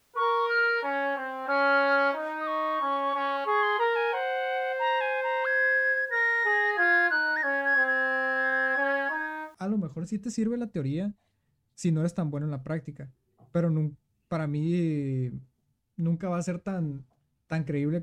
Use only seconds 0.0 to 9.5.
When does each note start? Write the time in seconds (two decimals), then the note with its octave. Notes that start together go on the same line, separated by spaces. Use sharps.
0.16 A#4 C#6
0.49 F6
0.83 C#4
1.15 C4
1.48 C#4 F6
2.14 D#4
2.41 D#6
2.47 C#6
2.81 C#4
3.13 C#4
3.46 G#4 C#6
3.63 C6
3.79 A#4 A#5
3.96 G#5
4.12 C5 F#5
4.79 A#5
5.01 G#5
5.23 A#5
5.45 G#6
6.10 A#4 A#6
6.45 G#4
6.77 F4 G#6
7.10 D#4 F#6
7.36 A#6
7.43 C#4 G#6
7.65 G#6
7.76 C4
7.88 G#6
8.76 C#4
9.09 D#4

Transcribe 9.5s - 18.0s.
a lo mejor sí te sirve la teoría si no eres tan bueno en la práctica. Pero para mí nunca va a ser tan, tan creíble